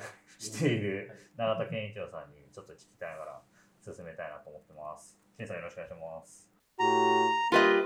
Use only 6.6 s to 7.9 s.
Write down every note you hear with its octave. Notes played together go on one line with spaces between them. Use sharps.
A2 F#4 G4 A#5
G3 A#3 F4 G4 B4 D#5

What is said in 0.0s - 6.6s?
している永田健一郎さんにちょっと聞きたいながら進めたいなと思ってます。健さんよろしくお願いします。